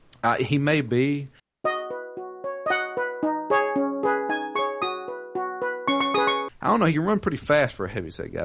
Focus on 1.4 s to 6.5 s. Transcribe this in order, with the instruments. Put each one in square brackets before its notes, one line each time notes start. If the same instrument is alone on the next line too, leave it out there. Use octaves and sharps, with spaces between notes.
[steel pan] F#4 D#5
B4
F#4
C#5
D#5
F#4 F#5
B4
D#4
G#4 C#5
C#4
G#4 B4
D#4 G#5
G#4 C#5 C#6
F#4 D#6
B4
F#4
B4
C#4 C#6
C#6
G#4 B4 D#6
C#6